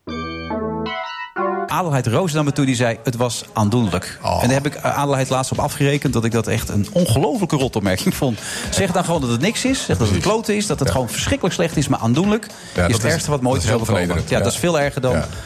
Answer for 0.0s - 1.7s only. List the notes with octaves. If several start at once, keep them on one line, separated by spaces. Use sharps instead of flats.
E2 D6 G6 C#7
E2 A3
E5 F#5 B5 C6
A#5 B5 E6 F#6
G3 F4 F#4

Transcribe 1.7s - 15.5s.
Adelheid Roos naar me toe, die zei, het was aandoenlijk. Oh. En daar heb ik eh, Adelheid laatst op afgerekend, dat ik dat echt een ongelofelijke rotopmerking vond. Zeg dan gewoon dat het niks is, zeg dat het kloten is, dat het gewoon verschrikkelijk slecht is, maar aandoenlijk dat is het ergste wat mooit dat is overkomen. Ja, vernederend, dat is veel erger dan Ja.